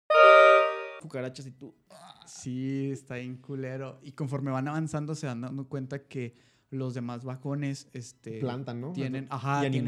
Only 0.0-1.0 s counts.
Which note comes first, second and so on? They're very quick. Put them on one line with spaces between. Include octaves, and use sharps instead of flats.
D#5 A#4 C#5 G4